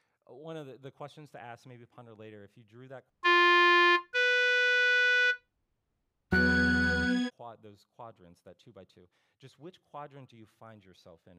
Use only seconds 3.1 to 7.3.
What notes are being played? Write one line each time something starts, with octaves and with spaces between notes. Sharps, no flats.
F4
B4
E2 F#3 B3 F#6 G#6